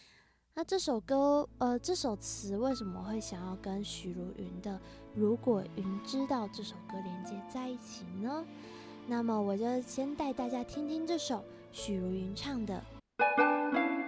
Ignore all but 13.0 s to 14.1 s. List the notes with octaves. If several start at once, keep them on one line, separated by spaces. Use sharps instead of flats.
B4 D5 G#5
D4 B4 G5 A5
C#4 E4 F5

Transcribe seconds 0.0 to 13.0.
那这首歌，呃，这首词为什么会想要跟许茹芸的《如果云知道》这首歌连接在一起呢？那么我就先带大家听听这首许茹芸唱的